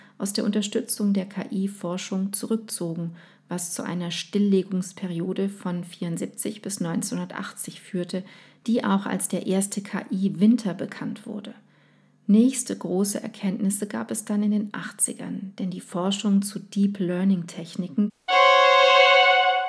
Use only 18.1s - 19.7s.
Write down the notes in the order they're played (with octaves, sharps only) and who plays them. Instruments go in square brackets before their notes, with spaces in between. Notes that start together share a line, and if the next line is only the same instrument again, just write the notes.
[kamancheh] C5 C#5 [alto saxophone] F#5